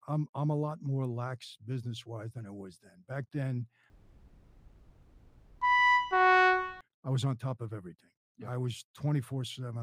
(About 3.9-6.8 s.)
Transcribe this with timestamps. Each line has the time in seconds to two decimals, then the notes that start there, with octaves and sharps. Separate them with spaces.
5.63 B5
6.13 F#4